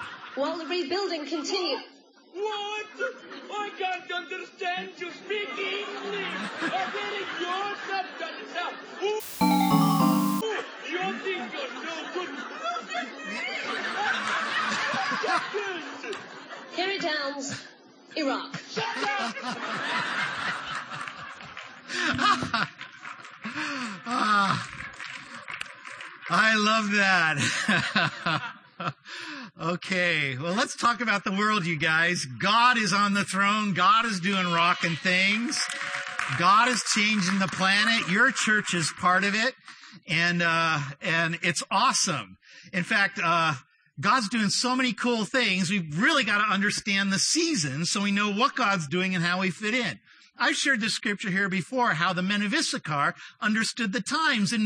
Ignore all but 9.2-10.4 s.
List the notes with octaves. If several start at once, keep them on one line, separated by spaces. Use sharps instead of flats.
F#3 B3 D4 A5
G#5
G5
E3 G#3 C#4 C#6
D6
C#6
G3 B3 D4 C6